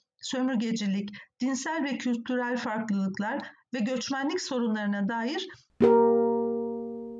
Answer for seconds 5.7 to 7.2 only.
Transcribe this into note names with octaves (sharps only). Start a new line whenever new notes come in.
A#3 G4 A#4